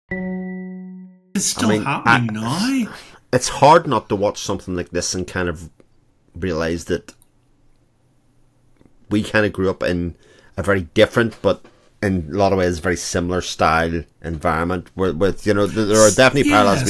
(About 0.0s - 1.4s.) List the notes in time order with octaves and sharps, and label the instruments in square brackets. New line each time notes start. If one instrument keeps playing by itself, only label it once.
[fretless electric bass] F#3 [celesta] B6